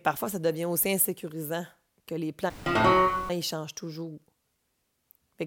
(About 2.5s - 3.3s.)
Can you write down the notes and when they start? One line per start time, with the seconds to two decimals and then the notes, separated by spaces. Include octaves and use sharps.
2.66 F3
2.75 A2
2.84 F#3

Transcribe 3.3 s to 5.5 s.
ils changent toujours. Fait